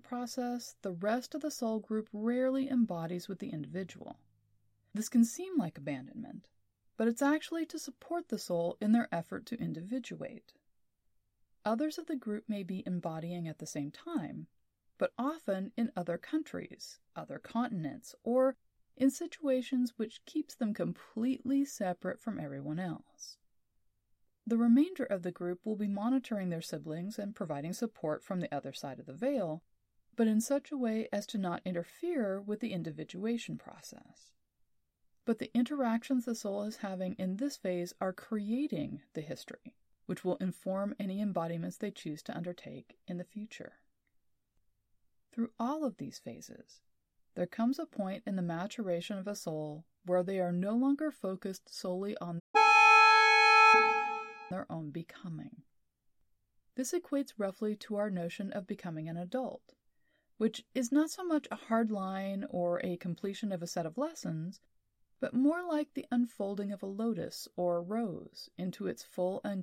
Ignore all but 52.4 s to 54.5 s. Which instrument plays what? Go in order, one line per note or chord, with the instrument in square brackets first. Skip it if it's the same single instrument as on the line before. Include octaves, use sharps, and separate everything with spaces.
[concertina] A4 G#5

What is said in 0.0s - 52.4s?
process, the rest of the soul group rarely embodies with the individual. This can seem like abandonment, but it's actually to support the soul in their effort to individuate. Others of the group may be embodying at the same time, but often in other countries, other continents, or in situations which keeps them completely separate from everyone else. The remainder of the group will be monitoring their siblings and providing support from the other side of the veil, but in such a way as to not interfere with the individuation process. But the interactions the soul is having in this phase are creating the history, which will inform any embodiments they choose to undertake in the future. Through all of these phases, there comes a point in the maturation of a soul where they are no longer focused solely on